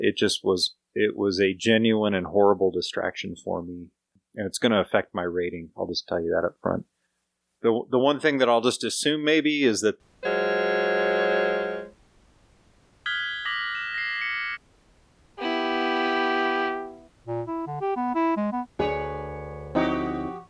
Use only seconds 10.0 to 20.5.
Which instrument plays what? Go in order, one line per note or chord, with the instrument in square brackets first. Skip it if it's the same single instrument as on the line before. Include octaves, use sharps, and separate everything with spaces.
[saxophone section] F#3 G#3 F4 C5 C#5
[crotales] D#6 F6 F#6 G#6 B6 G7
D6 D#6 A#6 B6 F#7
E7
A#6 C7
C#7
[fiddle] B3 E4 [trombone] G4
[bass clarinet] A#2
E4
D3
G4
B3
E4
G#3
B3
[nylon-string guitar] D2 G#4 [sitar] D4 B4 C#5
[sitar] F3 F#4 G4 [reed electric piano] C4 D#4 E4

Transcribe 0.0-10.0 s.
it just was it was a genuine and horrible distraction for me, and it's going to affect my rating. I'll just tell you that up front. The the one thing that I'll just assume maybe is that